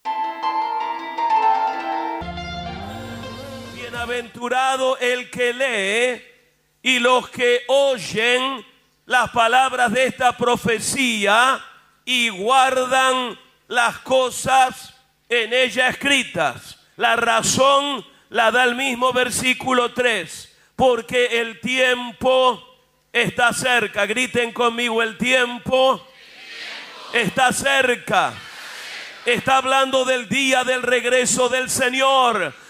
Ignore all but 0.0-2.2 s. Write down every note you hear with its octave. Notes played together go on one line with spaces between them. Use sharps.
E4 A5 C6
E4
D5 A5 C6
A#4
E4 A#5 D6
E4
C5 A#5 D6
A5 C6
A4
E5 G5
D5 F5
F5
E4
E5 G5
A#4 F5 A5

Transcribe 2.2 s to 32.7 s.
Bienaventurado el que lee y los que oyen las palabras de esta profecía y guardan las cosas en ella escritas. La razón la da el mismo versículo 3, porque el tiempo está cerca. Griten conmigo, el tiempo está cerca. Está hablando del día del regreso del Señor.